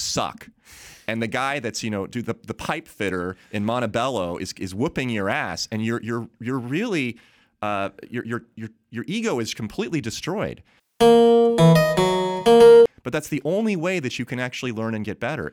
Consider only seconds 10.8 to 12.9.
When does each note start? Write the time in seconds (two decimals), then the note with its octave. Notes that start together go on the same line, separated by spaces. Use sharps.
11.01 A#3
11.58 E3
11.76 D#5
11.97 F#3
12.46 A#3
12.61 A#3